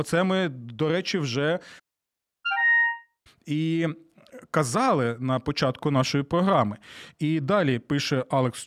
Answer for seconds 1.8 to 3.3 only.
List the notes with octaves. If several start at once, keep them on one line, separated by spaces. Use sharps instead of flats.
F6
G5
A#5